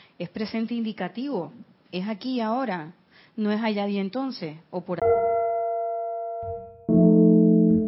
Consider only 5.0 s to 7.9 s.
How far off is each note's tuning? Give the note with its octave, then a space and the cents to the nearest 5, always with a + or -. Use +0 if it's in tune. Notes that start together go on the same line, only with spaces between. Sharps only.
A#4 +0 F5 -45
F3 +0 A3 +0 D#4 +0